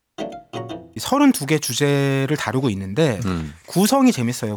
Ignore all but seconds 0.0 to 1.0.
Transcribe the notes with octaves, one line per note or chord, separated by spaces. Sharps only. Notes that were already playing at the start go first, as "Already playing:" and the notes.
E3 F#3 G3 A3 A#3 D4
F5
A#2 C#3 F#3 F#4 A#5
F2 E3 F3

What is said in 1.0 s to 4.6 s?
32개 주제를 다루고 있는데 음. 구성이 재밌어요.